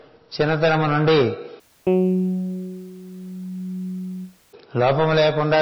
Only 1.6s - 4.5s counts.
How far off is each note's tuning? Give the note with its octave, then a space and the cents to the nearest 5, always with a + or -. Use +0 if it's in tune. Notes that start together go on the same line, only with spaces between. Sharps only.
F#3 -5